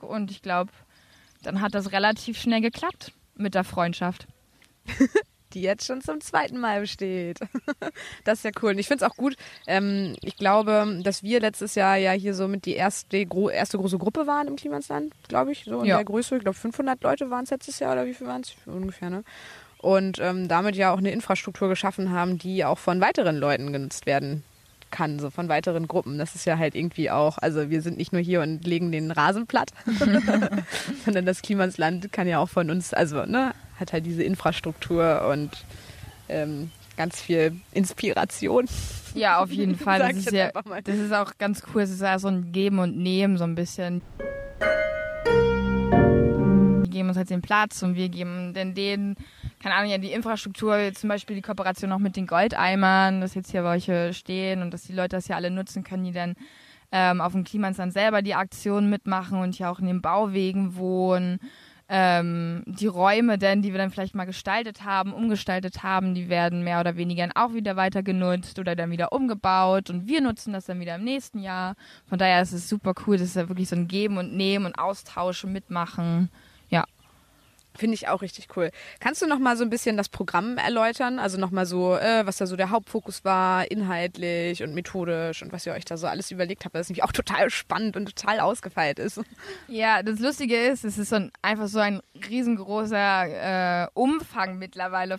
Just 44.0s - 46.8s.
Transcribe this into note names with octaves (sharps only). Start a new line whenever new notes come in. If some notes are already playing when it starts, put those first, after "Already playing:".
C#5
C#5 D#5 F#6 C7
C2 A#4
D#2 A#2 C#3 F#4 D5 F5
C#2 G3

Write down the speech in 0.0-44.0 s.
Und ich glaube, dann hat das relativ schnell geklappt mit der Freundschaft. die jetzt schon zum zweiten Mal besteht. das ist ja cool. Und ich finde es auch gut. Ähm, ich glaube, dass wir letztes Jahr ja hier so mit die erste, gro erste große Gruppe waren im Klimansland, glaube ich, so in ja. der Größe. Ich glaube, 500 Leute waren es letztes Jahr oder wie viel waren es? Ungefähr, ne? Und ähm, damit ja auch eine Infrastruktur geschaffen haben, die auch von weiteren Leuten genutzt werden kann, so von weiteren Gruppen. Das ist ja halt irgendwie auch, also wir sind nicht nur hier und legen den Rasen platt, sondern das Klimansland kann ja auch von uns, also ne, hat halt diese Infrastruktur und ähm, ganz viel Inspiration. Ja, auf jeden Fall. Das ist, ja, das ist auch ganz cool. Es ist ja so ein Geben und Nehmen so ein bisschen.